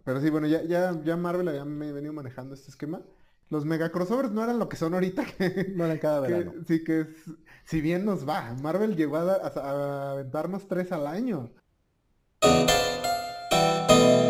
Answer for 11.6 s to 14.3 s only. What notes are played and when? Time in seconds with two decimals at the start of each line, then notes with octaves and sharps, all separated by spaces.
12.42 E2 C#3 D4 F#4 D#5
12.68 B4 C5 D5 F5 A5 C6
13.04 F5
13.51 E3 G3 E4 F#4 G5
13.89 B2 E3 G3 A3 D#5 C6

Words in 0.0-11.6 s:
Pero sí, bueno, ya, ya, ya Marvel había venido manejando este esquema. Los mega crossovers no eran lo que son ahorita, que, No eran cada que- verano. sí que es, si bien nos va, Marvel llegó a, a- a aventarnos tres al año.